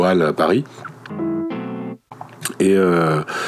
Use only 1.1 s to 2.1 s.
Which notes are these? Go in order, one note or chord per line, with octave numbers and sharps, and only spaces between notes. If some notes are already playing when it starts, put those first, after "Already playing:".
Already playing: F#2 D#3 G#3
E4
B2 F#3 A3 C4